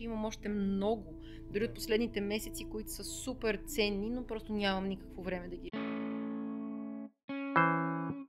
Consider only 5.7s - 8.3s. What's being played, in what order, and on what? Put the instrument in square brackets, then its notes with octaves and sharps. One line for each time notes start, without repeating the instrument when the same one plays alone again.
[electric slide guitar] A3 C#4
C#4
[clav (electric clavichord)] E3 C5